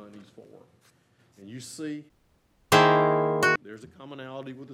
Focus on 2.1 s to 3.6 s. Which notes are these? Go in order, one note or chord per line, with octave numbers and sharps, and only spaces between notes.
D#3 A#3 E4 G#4 C5
F#4